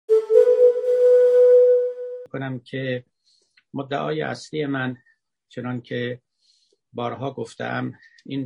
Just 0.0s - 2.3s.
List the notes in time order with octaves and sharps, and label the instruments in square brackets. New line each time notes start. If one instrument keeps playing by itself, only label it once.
[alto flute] A4
B4
B4
B4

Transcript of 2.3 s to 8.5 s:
کنم که مدعای اصلی من چنان که بارها گفتم این